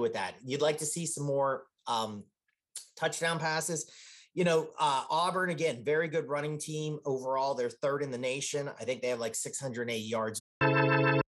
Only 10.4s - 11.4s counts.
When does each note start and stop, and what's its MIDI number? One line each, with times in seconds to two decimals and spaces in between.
10.61 11.21 49
10.61 11.21 64
10.61 11.21 69
10.61 11.21 72
10.61 11.21 81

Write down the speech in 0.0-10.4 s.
with that. You'd like to see some more um, touchdown passes. You know, uh, Auburn again, very good running team overall. They're third in the nation. I think they have like 680 yards,